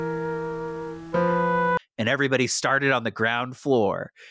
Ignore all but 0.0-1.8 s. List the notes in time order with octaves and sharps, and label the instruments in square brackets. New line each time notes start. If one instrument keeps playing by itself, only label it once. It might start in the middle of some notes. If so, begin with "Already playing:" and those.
Already playing: [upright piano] E3 [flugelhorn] A#4
[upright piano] F3 [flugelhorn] B4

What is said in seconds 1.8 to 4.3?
and everybody started on the ground floor,